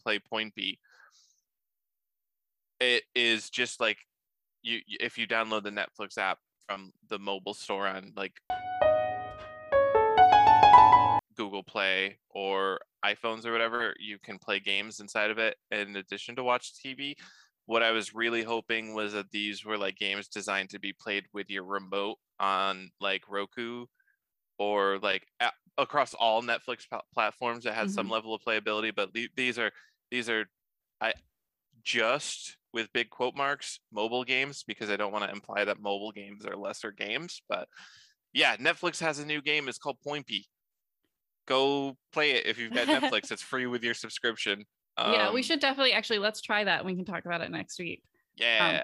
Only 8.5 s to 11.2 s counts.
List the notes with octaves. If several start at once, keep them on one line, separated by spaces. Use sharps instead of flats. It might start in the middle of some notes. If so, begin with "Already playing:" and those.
Already playing: F#5
D#5
C#5
A4
F#5
G#5
A5
G#5
B5
A5
B5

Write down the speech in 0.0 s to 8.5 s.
play Poinpy it is just like you if you download the netflix app from the mobile store on like